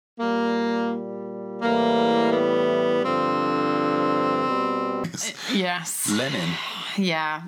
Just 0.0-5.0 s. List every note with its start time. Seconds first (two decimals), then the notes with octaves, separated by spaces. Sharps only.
0.20 A#2 G3 A#3
1.62 A2 E3 G3 A#3
2.32 B3
3.04 G2 D3 F3 C4
4.46 B2 G3